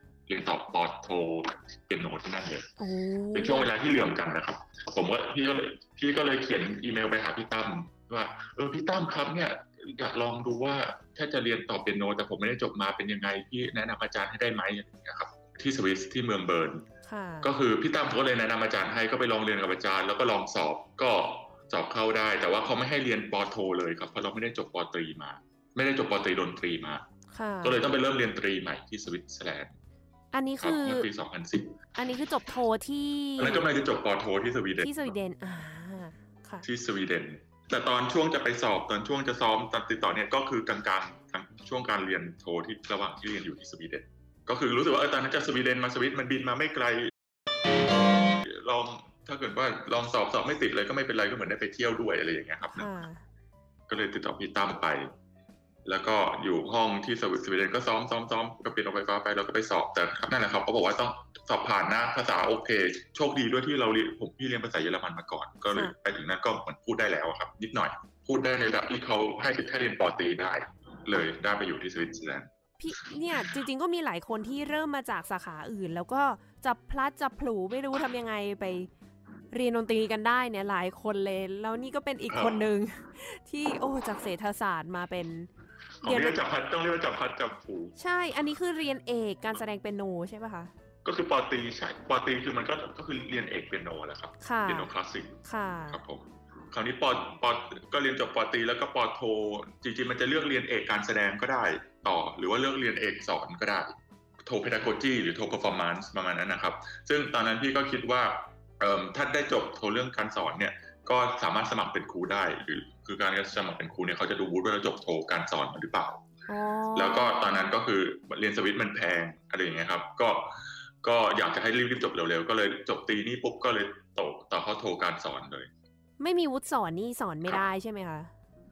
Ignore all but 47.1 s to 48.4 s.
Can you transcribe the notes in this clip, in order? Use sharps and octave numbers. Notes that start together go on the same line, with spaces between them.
D5
G#2 C#3 F3
G2 A#3 F4 C5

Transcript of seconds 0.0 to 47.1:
เรียนต่อปอโทเปียโนที่นั่นเลยโอ้เป็นช่วงเวลาที่เหลื่อมกันนะครับผมก็พี่ก็เลยพี่ก็เลยเขียนอีเมลไปหาพี่ตั้มว่าเออพี่ตั้มครับเนี่ยอยากลองดูว่าถ้าจะเรียนต่อเปียโน แต่ผมไม่ได้จบมาเป็นยังไงพี่แนะนำอาจารย์ให้ได้ไหมอะไรอย่างเงี้ยครับที่สวิสที่เมืองเบิร์นค่ะก็คือพี่ตั้มเขาก็เลยแนะนำอาจารย์ให้ก็ไปลองเรียนกับอาจารย์ แล้วก็ลองสอบก็สอบเข้าได้ แต่ว่าเขาไม่ให้เรียนปอโท เลยครับเพราะเราไม่ได้จบปอตรีมาไม่ได้จบปอตรีดนตรีมาค่ะก็เลยต้องไปเริ่มเรียนตรีใหม่ที่สวิตเซอร์แลนด์อันนี้ครับคือเมื่อปี 2010 อันนี้คือจบโท ที่อันนั้นก็ไม่ได้จบปอโทที่สวีเดนที่สวีเดนอ่าค่ะที่สวีเดนแต่ตอนช่วงจะไปสอบตอนช่วงจะซ้อมตอนติดต่อเนี่ยก็คือกลางๆกลางช่วงการเรียนโทที่ระหว่างที่เรียนอยู่ที่สวีเดนก็คือรู้สึกว่าเออตอนนั้นจากสวีเดนมาสวิตมันบินมาไม่ไกล